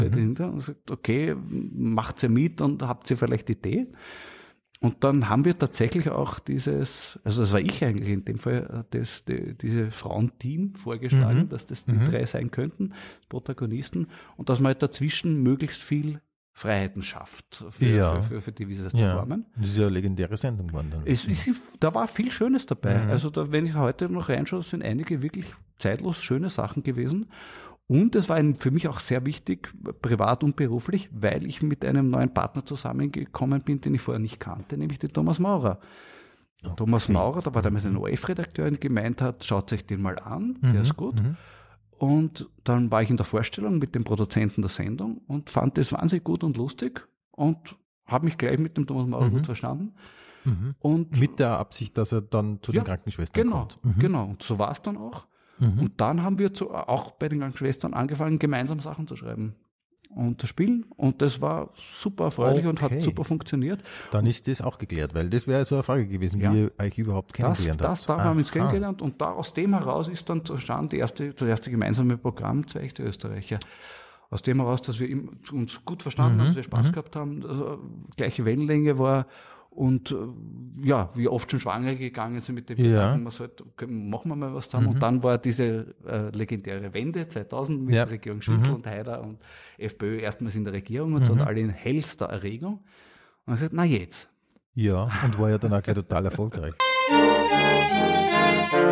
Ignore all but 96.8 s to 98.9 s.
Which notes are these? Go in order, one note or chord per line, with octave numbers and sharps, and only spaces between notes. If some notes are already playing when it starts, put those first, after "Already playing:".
Already playing: C5 C6
D2 D3 G#3 D4 A#4 A#5
D2 D3 G#3 D4 G#4 G#5
F2 D#3 G#3 G4 G5
F2 D#3 G#3 F4 F5
D3 F3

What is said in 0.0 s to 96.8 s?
bei dahinter und gesagt, okay, macht ihr mit und habt ihr vielleicht Idee? Und dann haben wir tatsächlich auch dieses, also das war ich eigentlich in dem Fall, äh, das, die, diese Frauenteam vorgeschlagen, mhm. dass das die mhm. drei sein könnten, Protagonisten, und dass man halt dazwischen möglichst viel Freiheiten schafft, für, ja. für, für, für die Visa ja. zu formen. Das ist ja eine legendäre Sendung geworden dann. Es, es, da war viel Schönes dabei. Mhm. Also da, wenn ich heute noch reinschaue, sind einige wirklich zeitlos schöne Sachen gewesen. Und es war ein, für mich auch sehr wichtig, privat und beruflich, weil ich mit einem neuen Partner zusammengekommen bin, den ich vorher nicht kannte, nämlich den Thomas Maurer. Okay. Thomas Maurer, da war damals ein OF-Redakteur, gemeint hat, schaut euch den mal an, der mhm. ist gut. Mhm. Und dann war ich in der Vorstellung mit dem Produzenten der Sendung und fand das wahnsinnig gut und lustig und habe mich gleich mit dem Thomas Maurer mhm. gut verstanden. Mhm. Und mit der Absicht, dass er dann zu ja, den Krankenschwestern genau, kommt. Mhm. Genau, und so war es dann auch. Mhm. Und dann haben wir zu, auch bei den Krankenschwestern angefangen, gemeinsam Sachen zu schreiben und zu spielen. Und das war super erfreulich okay. und hat super funktioniert. Dann ist das auch geklärt, weil das wäre so eine Frage gewesen, ja. wie ihr euch überhaupt kennengelernt das, habt. Das, da haben wir uns kennengelernt und da aus dem heraus ist dann zustande die erste, das erste gemeinsame Programm Zwei echte Österreicher. Aus dem heraus, dass wir uns gut verstanden mhm. haben, dass wir Spaß mhm. gehabt haben, also gleiche Wellenlänge war und äh, ja, wie oft schon schwanger gegangen sind mit dem ja. Gedanken, man sollte, machen wir mal was zusammen. Mhm. Und dann war diese äh, legendäre Wende 2000 mit ja. der Regierung Schüssel mhm. und Haider und FPÖ erstmals in der Regierung und so und mhm. alle in hellster Erregung. Und ich gesagt, na jetzt. Ja, und war ja dann auch gleich total erfolgreich.